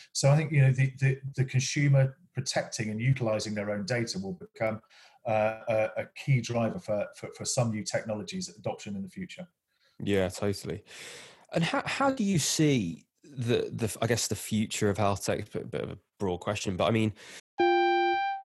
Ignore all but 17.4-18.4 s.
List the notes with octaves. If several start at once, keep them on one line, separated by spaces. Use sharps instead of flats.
F4 G5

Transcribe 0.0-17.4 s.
so I think you know the, the, the consumer protecting and utilizing their own data will become uh, a, a, key driver for, for, for some new technologies adoption in the future. Yeah, totally. And how, how do you see the the I guess the future of health tech? A bit of a broad question, but I mean,